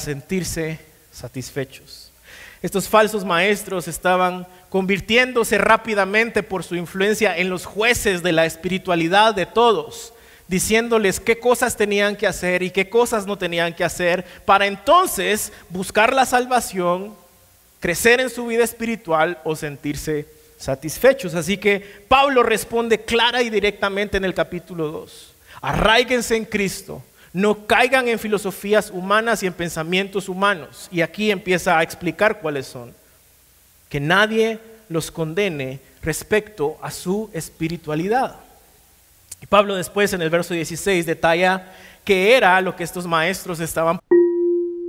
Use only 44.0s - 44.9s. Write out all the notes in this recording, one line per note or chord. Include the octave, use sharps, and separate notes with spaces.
F4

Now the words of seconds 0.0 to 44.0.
sentirse satisfechos. Estos falsos maestros estaban convirtiéndose rápidamente por su influencia en los jueces de la espiritualidad de todos diciéndoles qué cosas tenían que hacer y qué cosas no tenían que hacer, para entonces buscar la salvación, crecer en su vida espiritual o sentirse satisfechos. Así que Pablo responde clara y directamente en el capítulo 2. Arraíguense en Cristo, no caigan en filosofías humanas y en pensamientos humanos. Y aquí empieza a explicar cuáles son. Que nadie los condene respecto a su espiritualidad. Y Pablo después en el verso 16 detalla que era lo que estos maestros estaban